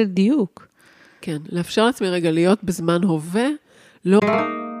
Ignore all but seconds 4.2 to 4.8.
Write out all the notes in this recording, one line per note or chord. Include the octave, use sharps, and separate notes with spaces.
G#3
A3
A#3
D#4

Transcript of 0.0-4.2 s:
דיוק? כן, לאפשר לעצמי רגע להיות בזמן הווה, לא